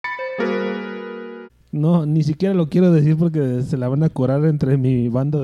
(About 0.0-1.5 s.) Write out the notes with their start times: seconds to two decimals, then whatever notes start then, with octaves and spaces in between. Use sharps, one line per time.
0.04 B5 A6 C#7
0.19 C5
0.38 G3 A#3 F#4 G#4 A#4 B4